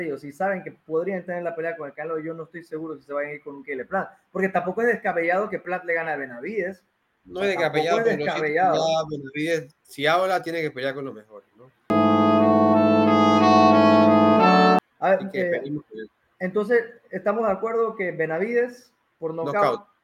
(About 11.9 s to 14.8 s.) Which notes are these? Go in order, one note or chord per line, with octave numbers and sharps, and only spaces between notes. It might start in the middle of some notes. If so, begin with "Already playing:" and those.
Already playing: G#2 E3 A3 G#4
F#4
A4
G#4
F#4
C#4
G#4
F#2 D3 F#3 A3 A4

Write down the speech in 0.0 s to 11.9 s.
ellos, si saben que podrían tener la pelea con el Canelo, yo no estoy seguro si se vayan a ir con un Kele Plant. Porque tampoco es descabellado que Plant le gane a Benavides. No es descabellado, es descabellado. Si, Benavides, si habla, tiene que pelear con los mejores, ¿no?